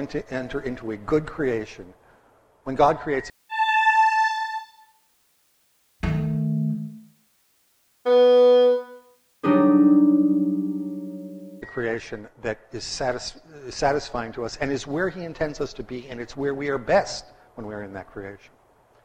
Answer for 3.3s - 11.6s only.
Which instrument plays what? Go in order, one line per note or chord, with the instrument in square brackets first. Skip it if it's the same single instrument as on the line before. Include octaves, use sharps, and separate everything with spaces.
[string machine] A5
[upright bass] D#3 A3
[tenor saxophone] B3
[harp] F#3 G3 D4 D#4 G4 G#4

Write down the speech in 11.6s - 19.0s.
a creation that is satis- satisfying to us and is where He intends us to be, and it's where we are best when we're in that creation?